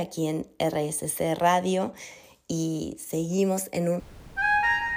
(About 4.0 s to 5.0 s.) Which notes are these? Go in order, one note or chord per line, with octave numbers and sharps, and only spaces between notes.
G5
G#5
A#5